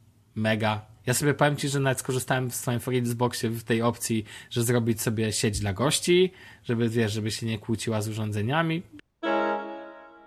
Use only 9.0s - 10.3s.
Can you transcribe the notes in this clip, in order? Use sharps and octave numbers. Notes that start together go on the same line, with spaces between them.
G#3 C#4 E4 A#4